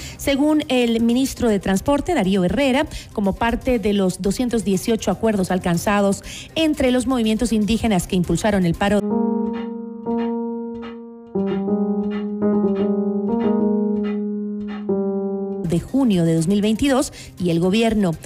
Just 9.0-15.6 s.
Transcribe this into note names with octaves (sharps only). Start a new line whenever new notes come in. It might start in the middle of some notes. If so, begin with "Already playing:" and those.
Already playing: G#3
A#3
A#3
G3
G3
G#3
G#3
G#3
G3
G#3
A#3
G#3
G#3
G3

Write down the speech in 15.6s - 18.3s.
de junio de 2022 y el gobierno.